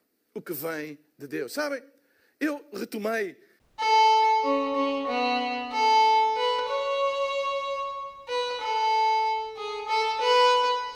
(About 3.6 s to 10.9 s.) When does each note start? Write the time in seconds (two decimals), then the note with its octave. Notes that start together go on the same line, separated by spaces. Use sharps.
3.79 A4
4.44 C#4
4.75 C#4
5.07 B3
5.72 A4
6.36 B4
6.68 C#5
8.28 B4
8.61 A4
9.57 G#4
9.88 A4
10.20 B4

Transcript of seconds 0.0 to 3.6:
o que vem de Deus. Sabem, eu retomei,